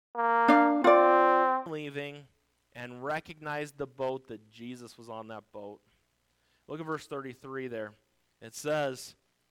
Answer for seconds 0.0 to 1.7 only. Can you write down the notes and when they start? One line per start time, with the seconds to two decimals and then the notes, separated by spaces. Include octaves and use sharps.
0.16 A#3
0.48 D4 F5
0.84 C4 F4 D5